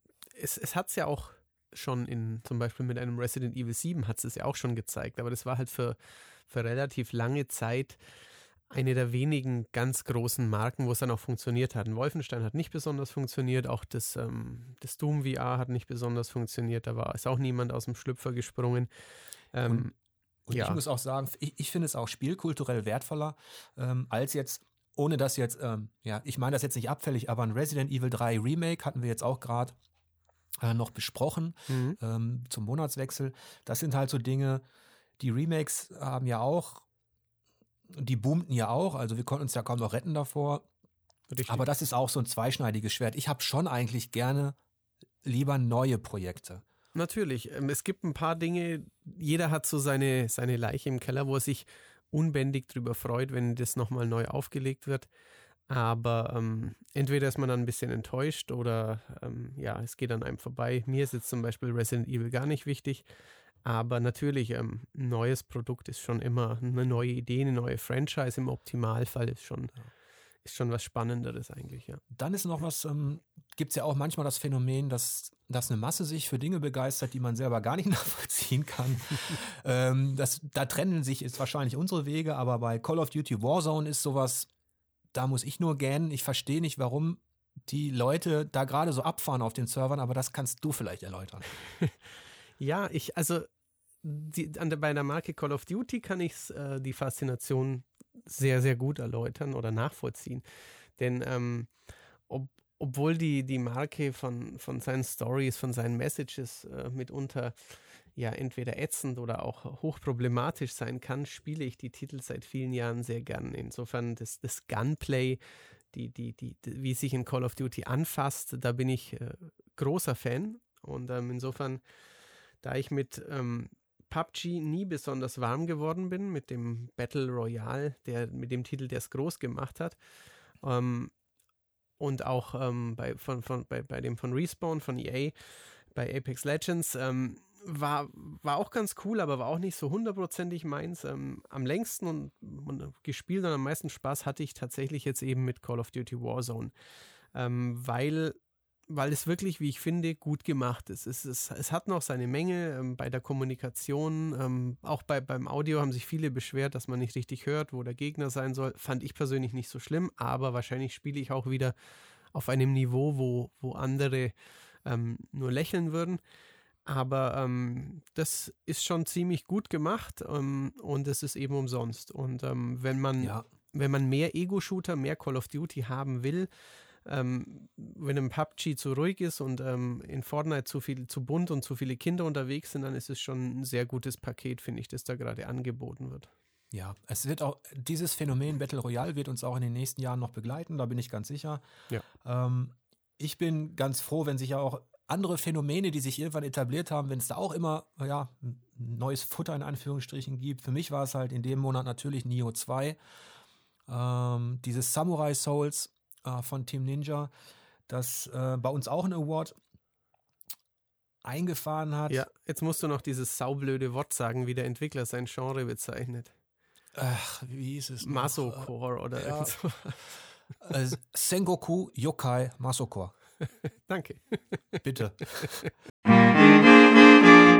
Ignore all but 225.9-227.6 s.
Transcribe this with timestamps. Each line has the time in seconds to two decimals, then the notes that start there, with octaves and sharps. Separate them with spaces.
226.06 A#2 G3 A#3
226.35 D#3 G#3 D4 G#4
226.63 A#3 D4 G#4 C5
226.92 A#3 D4 G#4 C5
227.21 F3 A#3 D4 G#4 D5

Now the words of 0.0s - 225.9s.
es, es hat es ja auch schon in, zum Beispiel mit einem Resident Evil 7 hat es ja auch schon gezeigt, aber das war halt für, für relativ lange Zeit eine der wenigen ganz großen Marken, wo es dann auch funktioniert hat. Ein Wolfenstein hat nicht besonders funktioniert, auch das, ähm, das Doom VR hat nicht besonders funktioniert, da war ist auch niemand aus dem Schlüpfer gesprungen. Ähm, und, und ja. ich muss auch sagen, ich, ich finde es auch spielkulturell wertvoller, ähm, als jetzt ohne dass jetzt, ähm, ja, ich meine das jetzt nicht abfällig, aber ein Resident Evil 3 Remake hatten wir jetzt auch gerade äh, noch besprochen mhm. ähm, zum Monatswechsel. Das sind halt so Dinge, die Remakes haben ja auch, die boomten ja auch, also wir konnten uns ja kaum noch retten davor. Richtig. Aber das ist auch so ein zweischneidiges Schwert. Ich habe schon eigentlich gerne lieber neue Projekte. Natürlich. Ähm, es gibt ein paar Dinge, jeder hat so seine, seine Leiche im Keller, wo er sich unbändig darüber freut, wenn das nochmal neu aufgelegt wird. Aber ähm, entweder ist man dann ein bisschen enttäuscht oder ähm, ja, es geht an einem vorbei. Mir ist jetzt zum Beispiel Resident Evil gar nicht wichtig. Aber natürlich, ähm, ein neues Produkt ist schon immer eine neue Idee, eine neue Franchise im Optimalfall ist schon. Ja ist schon was Spannenderes eigentlich, ja. Dann ist noch was, ähm, gibt es ja auch manchmal das Phänomen, dass, dass eine Masse sich für Dinge begeistert, die man selber gar nicht nachvollziehen kann. ähm, das, da trennen sich jetzt wahrscheinlich unsere Wege, aber bei Call of Duty Warzone ist sowas, da muss ich nur gähnen. Ich verstehe nicht, warum die Leute da gerade so abfahren auf den Servern, aber das kannst du vielleicht erläutern. ja, ich, also die, an der, bei der Marke Call of Duty kann ich äh, die Faszination sehr, sehr gut erläutern oder nachvollziehen. Denn ähm, ob, obwohl die, die Marke von, von seinen Stories, von seinen Messages äh, mitunter ja entweder ätzend oder auch hochproblematisch sein kann, spiele ich die Titel seit vielen Jahren sehr gern. Insofern das, das Gunplay, die, die, die, die, wie sich in Call of Duty anfasst, da bin ich äh, großer Fan. Und ähm, insofern, da ich mit ähm, PUBG nie besonders warm geworden bin mit dem Battle Royale, der, mit dem Titel, der es groß gemacht hat. Ähm, und auch ähm, bei, von, von, bei, bei dem von Respawn, von EA, bei Apex Legends, ähm, war, war auch ganz cool, aber war auch nicht so hundertprozentig meins. Ähm, am längsten und, und, gespielt und am meisten Spaß hatte ich tatsächlich jetzt eben mit Call of Duty Warzone, ähm, weil weil es wirklich, wie ich finde, gut gemacht ist. Es, es, es hat noch seine Menge ähm, bei der Kommunikation. Ähm, auch bei, beim Audio haben sich viele beschwert, dass man nicht richtig hört, wo der Gegner sein soll. Fand ich persönlich nicht so schlimm, aber wahrscheinlich spiele ich auch wieder auf einem Niveau, wo, wo andere ähm, nur lächeln würden. Aber ähm, das ist schon ziemlich gut gemacht ähm, und es ist eben umsonst. Und ähm, wenn man ja. wenn man mehr Ego-Shooter, mehr Call of Duty haben will, ähm, wenn im PUBG zu ruhig ist und ähm, in Fortnite zu viel zu bunt und zu viele Kinder unterwegs sind, dann ist es schon ein sehr gutes Paket, finde ich, das da gerade angeboten wird. Ja, es wird auch, dieses Phänomen Battle Royale wird uns auch in den nächsten Jahren noch begleiten, da bin ich ganz sicher. Ja. Ähm, ich bin ganz froh, wenn sich ja auch andere Phänomene, die sich irgendwann etabliert haben, wenn es da auch immer, ja, neues Futter in Anführungsstrichen gibt. Für mich war es halt in dem Monat natürlich Neo 2. Ähm, dieses Samurai Souls äh, von Team Ninja, das äh, bei uns auch einen Award eingefahren hat. Ja, jetzt musst du noch dieses saublöde Wort sagen, wie der Entwickler sein Genre bezeichnet. Ach, wie hieß es? Masocore oder ja. so. Äh, Sengoku Yokai Masocore. Danke. Bitte.